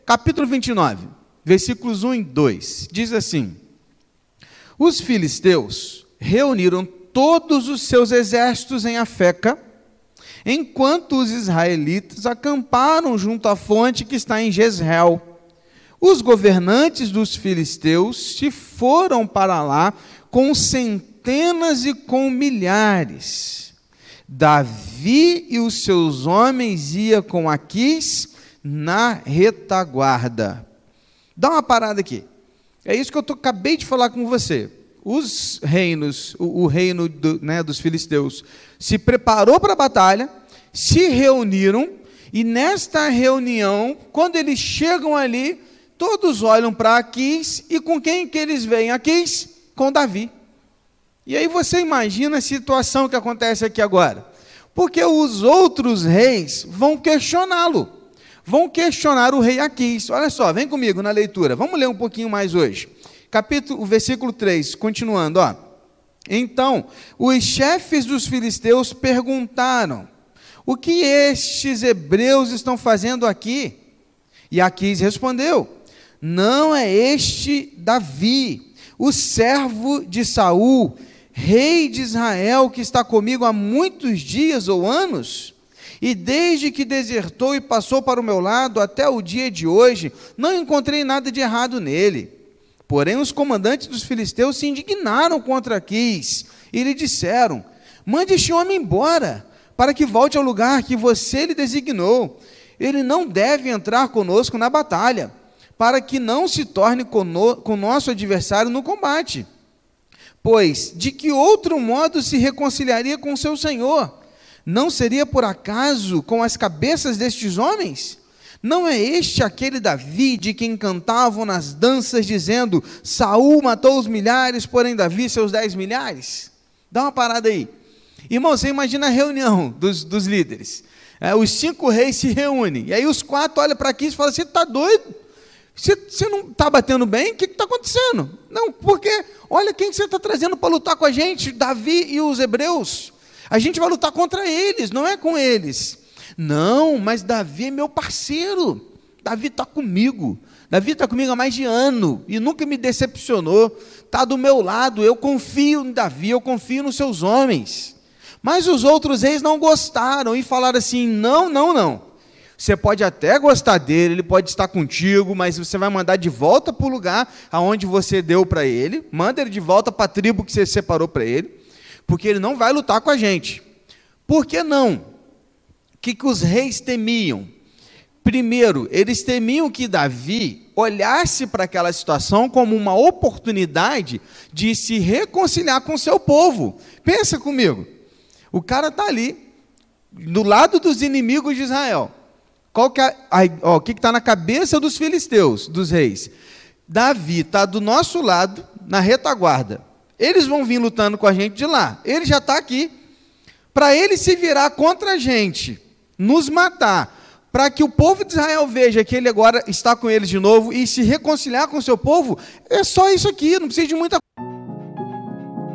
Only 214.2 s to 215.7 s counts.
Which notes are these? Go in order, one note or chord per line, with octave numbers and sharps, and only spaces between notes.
B2 F#3 A5
D3 F3 G#3
B2 G3 G#5
G#5
C#3 F3 G#3
D3 F3 G#3